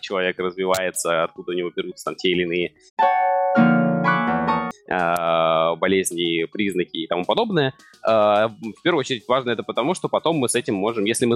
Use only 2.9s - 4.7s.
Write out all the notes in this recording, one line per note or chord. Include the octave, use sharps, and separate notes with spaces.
C#5 F#5 G5 A5
D3 F3 A#3 D#4 C#5 F6
G#5 B5 C#6 D6 E6 F#6
E2
A#4 A5 C#6 D#6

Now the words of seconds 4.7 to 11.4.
э, болезни, признаки и тому подобное. Э, в первую очередь важно это потому, что потом мы с этим можем, если мы